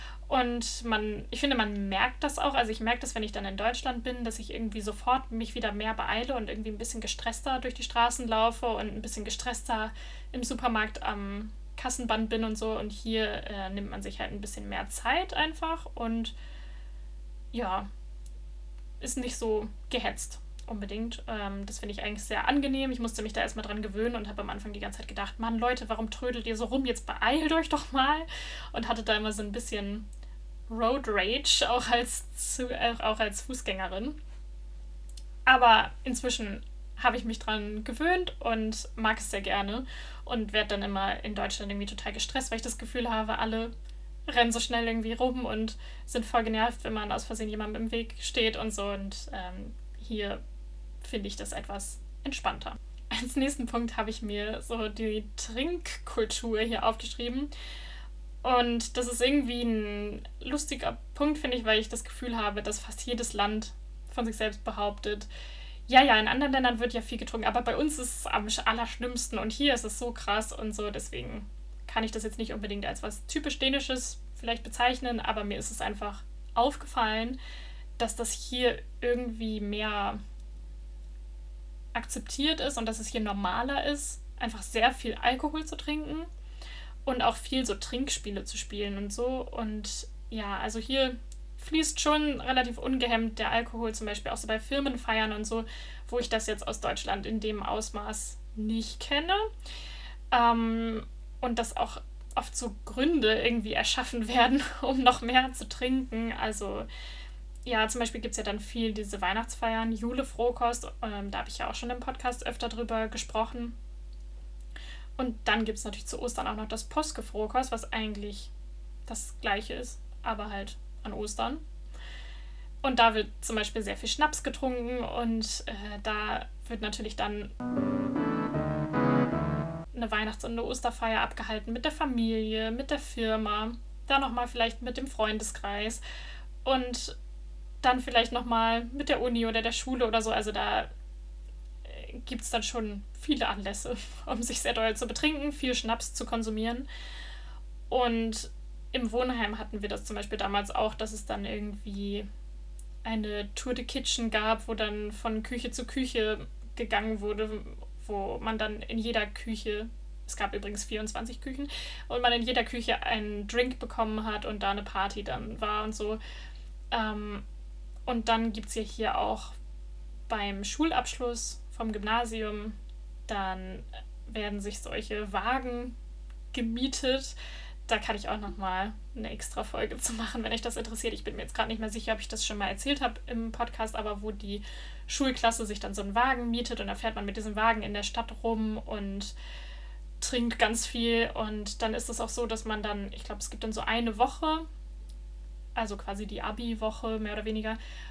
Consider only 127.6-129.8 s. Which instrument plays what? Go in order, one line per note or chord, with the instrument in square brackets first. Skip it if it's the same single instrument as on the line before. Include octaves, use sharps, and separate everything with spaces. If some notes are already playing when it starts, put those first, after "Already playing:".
Already playing: [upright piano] B2 F#3 B3 F#4
D4
[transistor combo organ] G2 [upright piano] C#3 C#4
[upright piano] D3 D4 [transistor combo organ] E3 A3
[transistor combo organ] D2 [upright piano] D#3 D#4
[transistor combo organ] C#3 E3 G#3 B3
[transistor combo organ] D2 [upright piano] E3 E4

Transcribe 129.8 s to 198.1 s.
eine Weihnachts- und eine Osterfeier abgehalten mit der Familie, mit der Firma, dann nochmal vielleicht mit dem Freundeskreis. Und dann vielleicht nochmal mit der Uni oder der Schule oder so. Also da äh, gibt es dann schon viele Anlässe, um sich sehr doll zu betrinken, viel Schnaps zu konsumieren. Und im Wohnheim hatten wir das zum Beispiel damals auch, dass es dann irgendwie eine Tour de Kitchen gab, wo dann von Küche zu Küche gegangen wurde, wo man dann in jeder Küche, es gab übrigens 24 Küchen, und man in jeder Küche einen Drink bekommen hat und da eine Party dann war und so. Ähm, und dann gibt es ja hier auch beim Schulabschluss vom Gymnasium, dann werden sich solche Wagen gemietet. Da kann ich auch noch mal eine extra Folge zu machen, wenn euch das interessiert. Ich bin mir jetzt gerade nicht mehr sicher, ob ich das schon mal erzählt habe im Podcast, aber wo die Schulklasse sich dann so einen Wagen mietet und da fährt man mit diesem Wagen in der Stadt rum und trinkt ganz viel und dann ist es auch so, dass man dann, ich glaube, es gibt dann so eine Woche, also quasi die Abi-Woche mehr oder weniger,